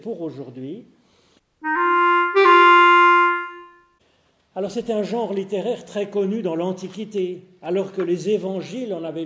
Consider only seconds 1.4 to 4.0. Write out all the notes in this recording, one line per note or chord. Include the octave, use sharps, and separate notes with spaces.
D#4
F4
G4
F4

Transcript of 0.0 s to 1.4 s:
pour aujourd'hui.